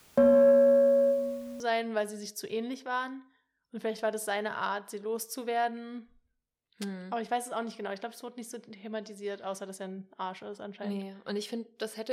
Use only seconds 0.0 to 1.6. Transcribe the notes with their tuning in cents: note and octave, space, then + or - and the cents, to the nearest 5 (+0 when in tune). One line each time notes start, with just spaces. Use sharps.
B3 -35 C#5 +0